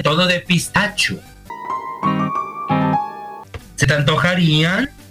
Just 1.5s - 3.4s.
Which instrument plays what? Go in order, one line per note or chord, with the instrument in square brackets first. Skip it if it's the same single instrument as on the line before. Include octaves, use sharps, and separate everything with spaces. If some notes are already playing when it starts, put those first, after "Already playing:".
Already playing: [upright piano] A#5 B5
B5
C6
[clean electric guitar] G2 D#3 G3 C4 D#4 [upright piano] C#6
[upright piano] D6
D6
[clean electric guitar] G2 D#3 G3 C4 D#4 [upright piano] G#5
[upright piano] A5
G#5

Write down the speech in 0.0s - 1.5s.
todo de pistacho.